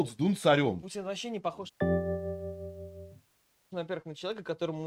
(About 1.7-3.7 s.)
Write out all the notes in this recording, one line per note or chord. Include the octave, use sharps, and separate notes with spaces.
F2 G4 D5 A6